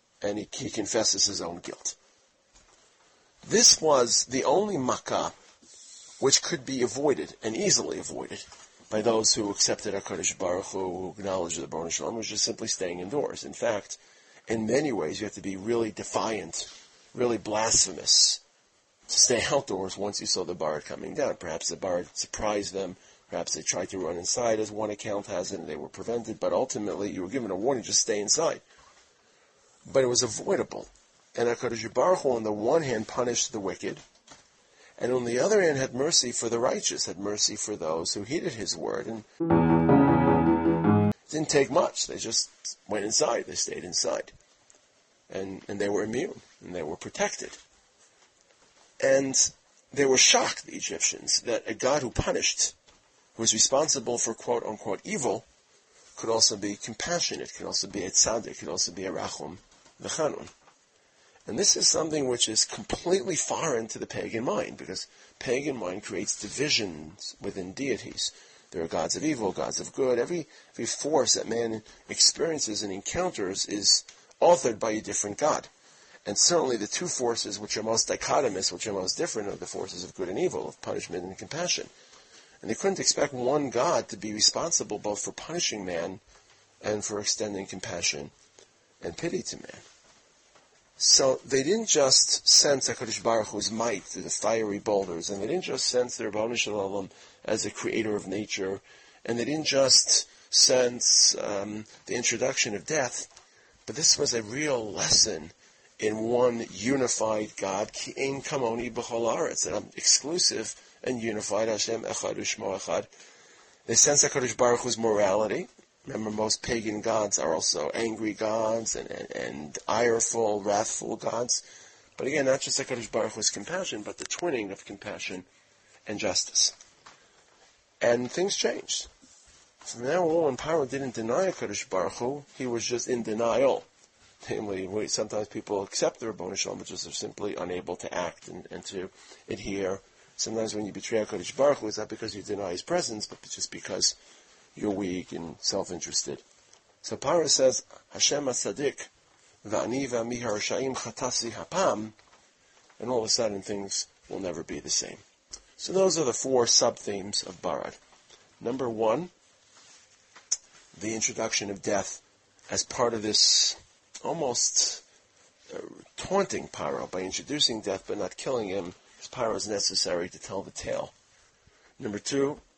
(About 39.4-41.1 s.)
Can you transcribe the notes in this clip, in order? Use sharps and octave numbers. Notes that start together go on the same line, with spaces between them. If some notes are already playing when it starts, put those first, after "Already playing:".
Already playing: E3
E2
E2
C#3
E2
E2
E3
E3
G#2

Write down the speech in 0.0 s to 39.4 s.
and he, he confesses his own guilt. This was the only makkah which could be avoided and easily avoided by those who accepted HaKadosh Baruch Hu, who acknowledged the Baruch Shalom, which is simply staying indoors. In fact, in many ways, you have to be really defiant, really blasphemous to stay outdoors once you saw the Barad coming down. Perhaps the Barad surprised them Perhaps they tried to run inside, as one account has it, and they were prevented, but ultimately you were given a warning, just stay inside. But it was avoidable. And HaKadosh Baruch Hu, on the one hand, punished the wicked, and on the other hand, had mercy for the righteous, had mercy for those who heeded his word, and